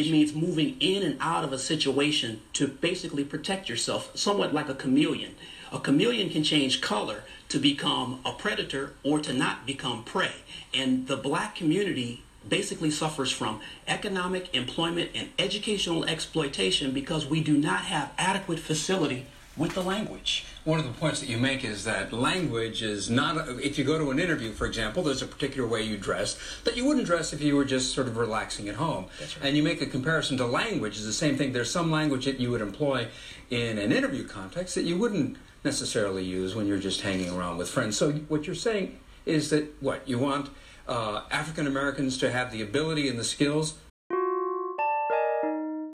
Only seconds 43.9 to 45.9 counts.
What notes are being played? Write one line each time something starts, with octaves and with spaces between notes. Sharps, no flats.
F4 F#4
D5 A5
A#4 D5 D#5 G#5
D#4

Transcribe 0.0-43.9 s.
It means moving in and out of a situation to basically protect yourself, somewhat like a chameleon. A chameleon can change color to become a predator or to not become prey. And the black community basically suffers from economic, employment, and educational exploitation because we do not have adequate facility with the language. One of the points that you make is that language is not. If you go to an interview, for example, there's a particular way you dress that you wouldn't dress if you were just sort of relaxing at home. That's right. And you make a comparison to language is the same thing. There's some language that you would employ in an interview context that you wouldn't necessarily use when you're just hanging around with friends. So what you're saying is that what you want uh, African Americans to have the ability and the skills